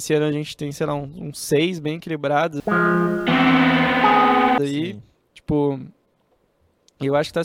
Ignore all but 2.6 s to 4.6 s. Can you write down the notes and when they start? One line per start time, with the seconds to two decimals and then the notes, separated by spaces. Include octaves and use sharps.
2.67 F3 G#3
3.28 E2 B3 C4
4.04 G#4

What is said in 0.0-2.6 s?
esse ano a gente tem, sei lá, uns uns seis bem equilibrados